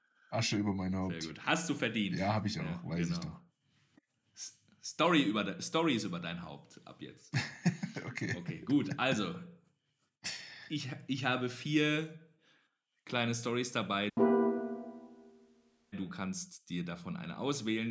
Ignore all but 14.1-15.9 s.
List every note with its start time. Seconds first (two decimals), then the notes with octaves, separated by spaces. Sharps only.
14.17 A#3 B3 E4 G4 B4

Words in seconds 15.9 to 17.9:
Du kannst dir davon eine auswählen.